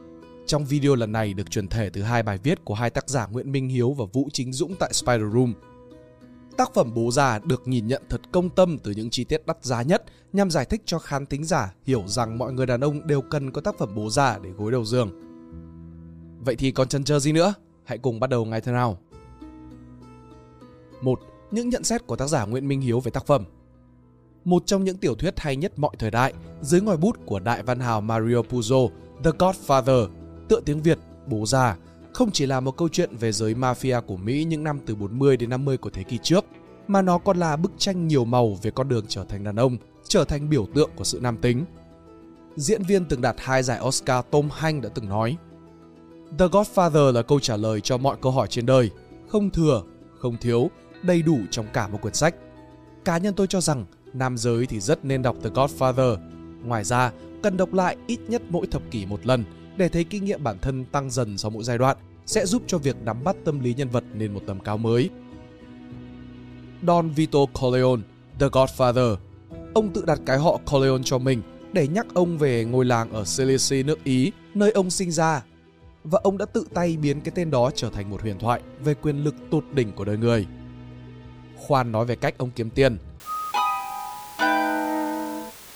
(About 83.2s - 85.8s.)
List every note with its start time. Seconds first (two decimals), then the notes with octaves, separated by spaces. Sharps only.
83.26 D#6
83.54 G5 G#5 B5 D#6
84.39 A3 D#4 B4 G5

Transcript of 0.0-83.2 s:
Trong video lần này được truyền thể từ hai bài viết của hai tác giả Nguyễn Minh Hiếu và Vũ Chính Dũng tại Spider Room. Tác phẩm Bố già được nhìn nhận thật công tâm từ những chi tiết đắt giá nhất nhằm giải thích cho khán thính giả hiểu rằng mọi người đàn ông đều cần có tác phẩm bố già để gối đầu giường. Vậy thì còn chần chờ gì nữa? Hãy cùng bắt đầu ngay thế nào. 1. Những nhận xét của tác giả Nguyễn Minh Hiếu về tác phẩm một trong những tiểu thuyết hay nhất mọi thời đại, dưới ngòi bút của đại văn hào Mario Puzo, The Godfather, tựa tiếng Việt, Bố già, không chỉ là một câu chuyện về giới mafia của Mỹ những năm từ 40 đến 50 của thế kỷ trước, mà nó còn là bức tranh nhiều màu về con đường trở thành đàn ông, trở thành biểu tượng của sự nam tính. Diễn viên từng đạt hai giải Oscar Tom Hanks đã từng nói, The Godfather là câu trả lời cho mọi câu hỏi trên đời, không thừa, không thiếu, đầy đủ trong cả một quyển sách. Cá nhân tôi cho rằng nam giới thì rất nên đọc The Godfather. Ngoài ra, cần đọc lại ít nhất mỗi thập kỷ một lần để thấy kinh nghiệm bản thân tăng dần sau mỗi giai đoạn sẽ giúp cho việc nắm bắt tâm lý nhân vật lên một tầm cao mới. Don Vito Corleone, The Godfather Ông tự đặt cái họ Corleone cho mình để nhắc ông về ngôi làng ở Sicily nước Ý, nơi ông sinh ra. Và ông đã tự tay biến cái tên đó trở thành một huyền thoại về quyền lực tột đỉnh của đời người. Khoan nói về cách ông kiếm tiền–